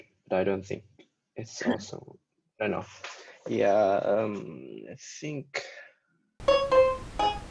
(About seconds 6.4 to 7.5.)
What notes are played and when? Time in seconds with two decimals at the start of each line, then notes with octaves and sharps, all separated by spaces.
6.48 C#5
6.72 C5
7.19 G#4